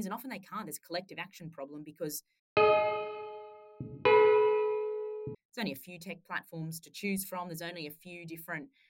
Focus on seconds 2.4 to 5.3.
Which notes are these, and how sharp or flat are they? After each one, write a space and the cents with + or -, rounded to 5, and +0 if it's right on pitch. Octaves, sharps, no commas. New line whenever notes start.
G#4 +35 D#5 +0
G#4 +45 B4 -15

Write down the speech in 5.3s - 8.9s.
there's only a few tech platforms to choose from. There's only a few different